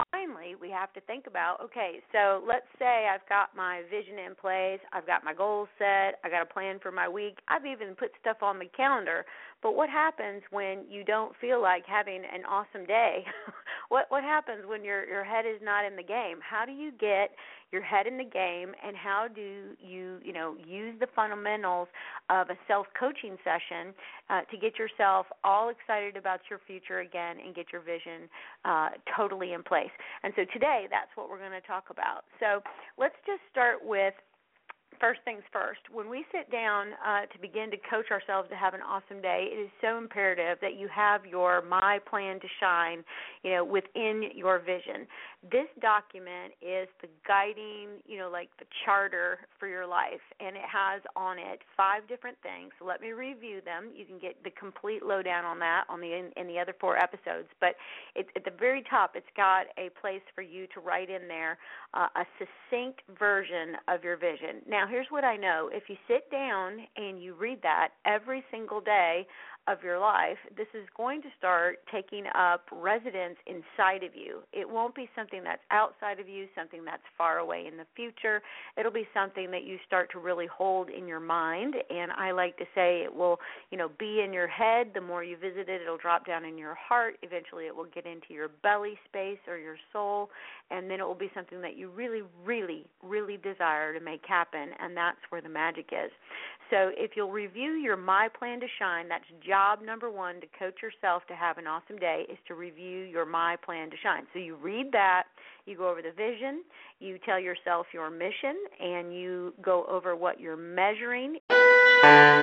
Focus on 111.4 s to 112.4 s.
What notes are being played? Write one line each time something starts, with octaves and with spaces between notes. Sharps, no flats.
B4
D3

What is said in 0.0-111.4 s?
finally, we have to think about okay, so let's say I've got my vision in place, I've got my goals set, I got a plan for my week, I've even put stuff on the calendar. But what happens when you don't feel like having an awesome day? what what happens when your your head is not in the game? How do you get your head in the game and how do you, you know, use the fundamentals of a self-coaching session uh, to get yourself all excited about your future again and get your vision uh, totally in place. And so today, that's what we're going to talk about. So let's just start with first things first, when we sit down uh, to begin to coach ourselves to have an awesome day, it is so imperative that you have your My Plan to Shine, you know, within your vision. This document is the guiding, you know, like the charter for your life, and it has on it five different things. So let me review them. You can get the complete lowdown on that on the in, in the other four episodes. But it, at the very top, it's got a place for you to write in there uh, a succinct version of your vision. Now, here's what I know. If you sit down and you read that every single day of your life, this is going to start taking up residence inside of you. It won't be something that's outside of you, something that's far away in the future. It'll be something that you start to really hold in your mind. And I like to say it will, you know, be in your head. The more you visit it, it'll drop down in your heart. Eventually, it will get into your belly space or your soul. And then it will be something that you really, really, really desire to make happen. And that's where the magic is. So if you'll review your My Plan to Shine, that's job number one to coach yourself to have an awesome day is to review your My Plan to Shine. So you read that, you go over the vision, you tell yourself your mission, and you go over what you're measuring.